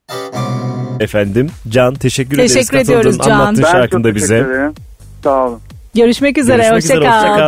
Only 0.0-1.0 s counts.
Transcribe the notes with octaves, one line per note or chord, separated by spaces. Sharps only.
C#4 G4 B4 D#5 F5 A5
C2 G#2 B2 C#4 C6 D6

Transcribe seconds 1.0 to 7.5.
efendim. Can teşekkür, ederiz Teşekkür ediyoruz Can. anlattığın Ben şarkında teşekkür bize. ederim. Sağ olun. Görüşmek üzere. Görüşmek üzere, Hoşça hoşça kal. kal.